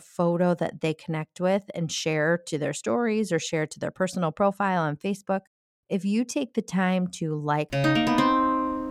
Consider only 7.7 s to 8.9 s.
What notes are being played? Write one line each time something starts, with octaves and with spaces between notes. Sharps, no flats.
C#3
D#4
A#3
B3
C4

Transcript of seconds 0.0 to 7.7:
photo that they connect with and share to their stories or share to their personal profile on Facebook, if you take the time to like